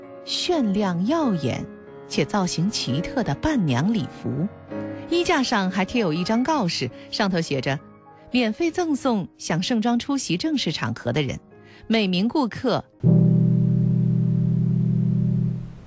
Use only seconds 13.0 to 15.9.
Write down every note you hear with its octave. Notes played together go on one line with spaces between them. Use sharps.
B2 E3 G3